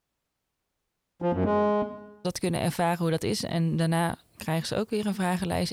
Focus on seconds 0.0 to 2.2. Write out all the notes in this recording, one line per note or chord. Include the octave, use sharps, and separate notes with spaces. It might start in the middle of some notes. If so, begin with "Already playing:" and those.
F3
F#2
G#3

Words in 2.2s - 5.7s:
dat kunnen ervaren hoe dat is. En daarna krijgen ze ook weer een vragenlijst.